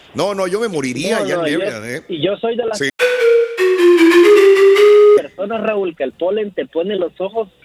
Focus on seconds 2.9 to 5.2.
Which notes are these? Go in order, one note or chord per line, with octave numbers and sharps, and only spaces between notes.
B4
A#4
F#4
F4
E4
F4
G#4
G4
G4
G#4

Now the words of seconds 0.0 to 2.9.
No, no, yo me moriría No, ya no, en yo- Maryland, ¿eh? Y yo soy de las Sí.